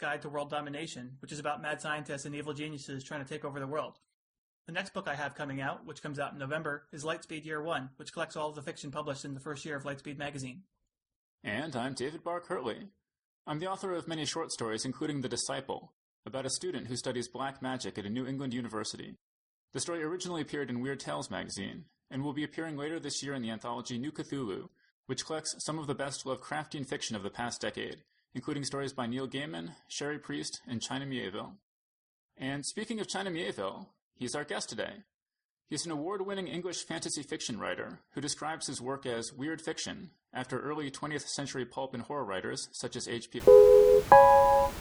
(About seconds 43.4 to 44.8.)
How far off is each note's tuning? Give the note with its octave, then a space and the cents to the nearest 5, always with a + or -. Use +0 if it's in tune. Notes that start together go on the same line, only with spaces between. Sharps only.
G#4 +0 B4 +25
C#5 +0 G#5 +0 B5 +0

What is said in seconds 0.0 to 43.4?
Guide to World Domination, which is about mad scientists and evil geniuses trying to take over the world. The next book I have coming out, which comes out in November, is Lightspeed Year One, which collects all of the fiction published in the first year of Lightspeed magazine. And I'm David Barr Kirtley. I'm the author of many short stories, including The Disciple, about a student who studies black magic at a New England university. The story originally appeared in Weird Tales magazine, and will be appearing later this year in the anthology New Cthulhu, which collects some of the best Lovecraftian fiction of the past decade, including stories by Neil Gaiman, Cherie Priest, and China Mieville. And speaking of China Mieville, he's our guest today. He's an award-winning English fantasy fiction writer who describes his work as weird fiction after early 20th century pulp and horror writers such as H.P.